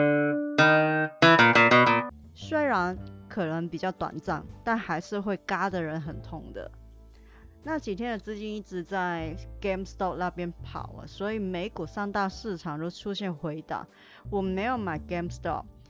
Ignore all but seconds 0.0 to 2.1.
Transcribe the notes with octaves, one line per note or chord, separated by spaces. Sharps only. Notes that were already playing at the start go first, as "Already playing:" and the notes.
Already playing: D3
D#3
E3
A#2
A#2
B2
A#2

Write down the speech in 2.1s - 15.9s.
虽然可能比较短暂，但还是会嘎的人很痛的。那几天的资金一直在 GameStop 那边跑啊，所以美股三大市场都出现回档。我没有买 GameStop，